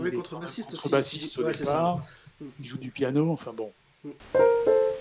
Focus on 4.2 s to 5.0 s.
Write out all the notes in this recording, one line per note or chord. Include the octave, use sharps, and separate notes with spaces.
C5
A#4
A4 C5